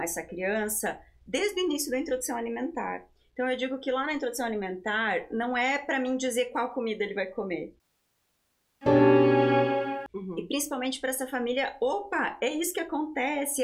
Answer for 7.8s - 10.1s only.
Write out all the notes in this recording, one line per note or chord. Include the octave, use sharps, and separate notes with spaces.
B2 C#4 D4 G4 A4 C#5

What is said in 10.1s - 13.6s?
Uhum. E principalmente para essa família, opa, é isso que acontece,